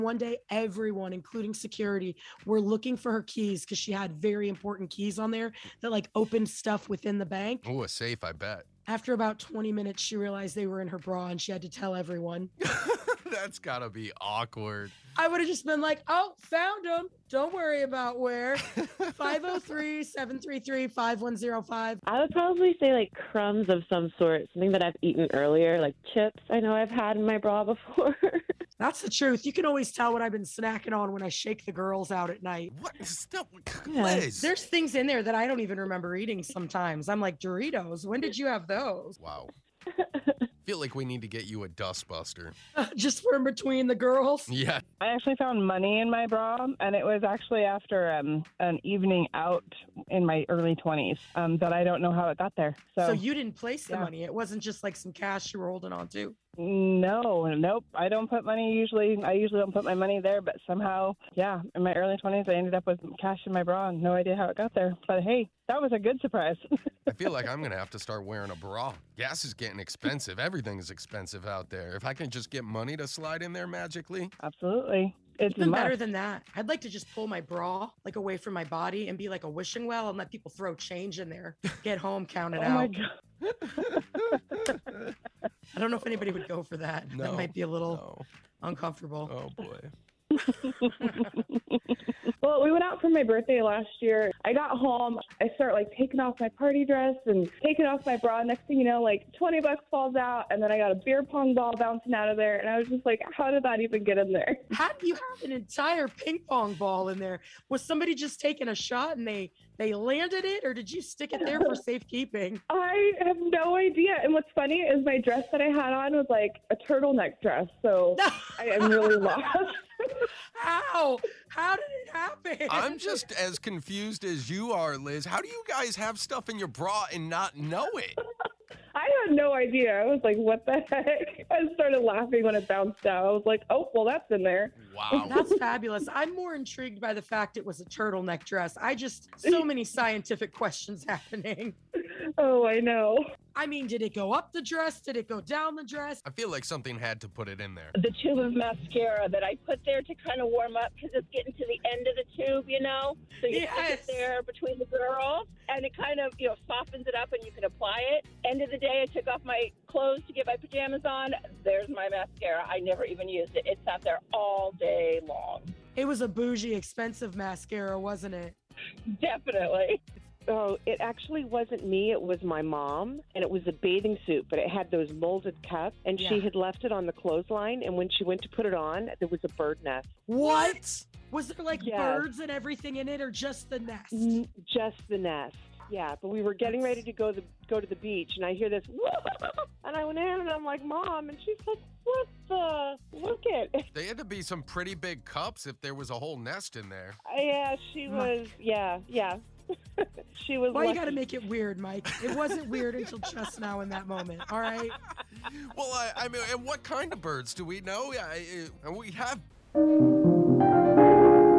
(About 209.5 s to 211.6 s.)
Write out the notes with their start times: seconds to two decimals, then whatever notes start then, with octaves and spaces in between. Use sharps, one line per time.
209.75 D#4 D5
209.99 C3
210.24 F3
210.48 C3
210.60 G5
210.72 F4 F5
210.84 D5
210.97 D4 G#4
211.09 G4
211.21 F4 G#4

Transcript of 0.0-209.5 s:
one day everyone, including security, were looking for her keys because she had very important keys on there that like opened stuff within the bank. Oh, a safe, I bet. After about 20 minutes, she realized they were in her bra and she had to tell everyone. That's gotta be awkward. I would have just been like, oh, found them. Don't worry about where. 503 733 5105. I would probably say like crumbs of some sort, something that I've eaten earlier, like chips. I know I've had in my bra before. That's the truth. You can always tell what I've been snacking on when I shake the girls out at night. What stuff? Yeah, Liz. There's things in there that I don't even remember eating sometimes. I'm like, Doritos, when did you have those? Wow. Feel like we need to get you a dustbuster. just for in between the girls. Yeah. I actually found money in my bra, and it was actually after um, an evening out in my early 20s um, that I don't know how it got there. So, So you didn't place the Yeah. money. It wasn't just like some cash you were holding on to. No, nope. I don't put money usually. I usually don't put my money there, but somehow, yeah, in my early 20s, I ended up with cash in my bra and no idea how it got there. But hey, that was a good surprise. I feel like I'm gonna have to start wearing a bra. Gas is getting expensive. Everything is expensive out there. If I can just get money to slide in there magically, Absolutely. It's Even a better than that, I'd like to just pull my bra like away from my body and be like a wishing well and let people throw change in there. Get home, count it Oh my out. God. I don't know if anybody would go for that. No. That might be a little no. uncomfortable. Oh boy. well, we went out for my birthday last year. I got home. I start like taking off my party dress and taking off my bra. Next thing you know, like 20 bucks falls out, and then I got a beer pong ball bouncing out of there. And I was just like, how did that even get in there? How do you have an entire ping pong ball in there? Was somebody just taking a shot and they they landed it, or did you stick it there for safekeeping? I have no idea. And what's funny is my dress that I had on was like a turtleneck dress. So I am really lost. How? How did it happen? I'm just as confused as you are, Liz. How do you guys have stuff in your bra and not know it? I had no idea. I was like, what the heck? I started laughing when it bounced out. I was like, oh, well, that's in there. Wow. That's fabulous. I'm more intrigued by the fact it was a turtleneck dress. I just so many scientific questions happening. Oh, I know. I mean, did it go up the dress? Did it go down the dress? I feel like something had to put it in there. the tube of mascara that I put there to kind of warm up because it's getting to the end of the tube, you know? So you Yes. stick it there between the girls and it kind of, you know, softens it up and you can apply it. End of the day, I took off my clothes to get my pajamas on. There's my mascara. I never even used it. It sat there all day long. It was a bougie, expensive mascara, wasn't it? Definitely. Oh, it actually wasn't me. It was my mom, and it was a bathing suit, but it had those molded cups, and she had left it on the clothesline. And when she went to put it on, there was a bird nest. What? Was there like Yes. birds and everything in it, or just the nest? N- Just the nest. Yeah, but we were getting ready to go the go to the beach, and I hear this, and I went in, and I'm like, "Mom," and she's like, "What the? Look at." They had to be some pretty big cups if there was a whole nest in there. Uh, yeah, she was. Yeah, yeah. she was. Why you got to make it weird, Mike? It wasn't weird until just now in that moment. All right. Well, I, I mean, and what kind of birds do we know? Yeah, I- I- we have